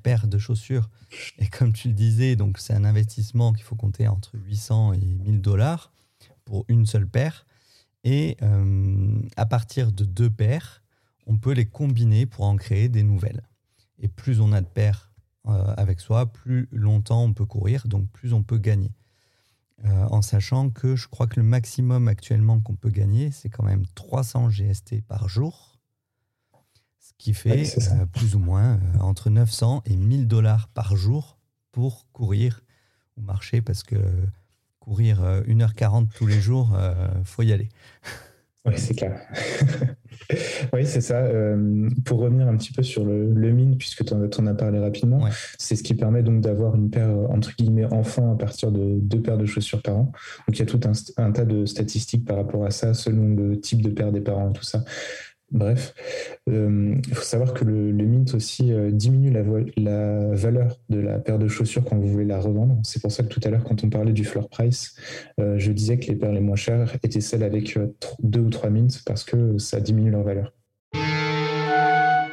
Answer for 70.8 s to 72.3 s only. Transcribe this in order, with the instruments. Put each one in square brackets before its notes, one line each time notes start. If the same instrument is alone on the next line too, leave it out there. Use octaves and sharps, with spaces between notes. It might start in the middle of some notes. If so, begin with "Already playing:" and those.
[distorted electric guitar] D#3 [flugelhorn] A4
[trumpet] F#5